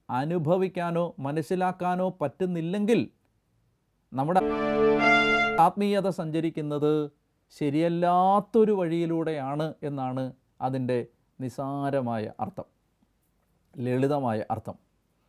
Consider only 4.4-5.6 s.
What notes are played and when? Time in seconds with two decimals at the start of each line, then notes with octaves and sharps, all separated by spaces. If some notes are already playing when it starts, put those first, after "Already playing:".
Already playing: D3 A3 D4
4.51 D5
5.01 F5